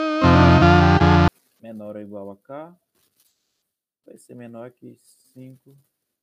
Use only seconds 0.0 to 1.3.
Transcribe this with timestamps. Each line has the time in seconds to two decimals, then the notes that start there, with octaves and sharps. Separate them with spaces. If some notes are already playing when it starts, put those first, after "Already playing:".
Already playing: D#4
0.21 F2 C3 F3 C4
0.35 D4
0.48 D#4
0.61 F2 D3 F3 F4
0.82 G4
1.00 F2 D3 F3 G#4